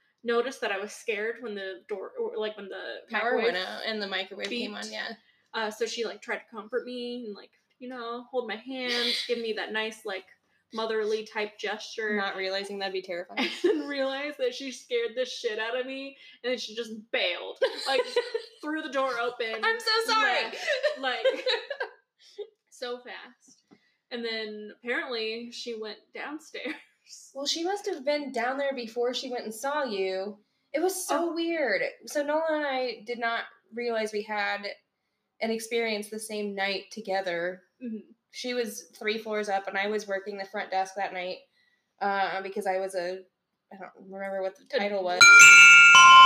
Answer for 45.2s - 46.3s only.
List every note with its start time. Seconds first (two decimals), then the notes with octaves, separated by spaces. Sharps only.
45.21 F6 D7
45.40 C#7 E7 F7
45.95 C6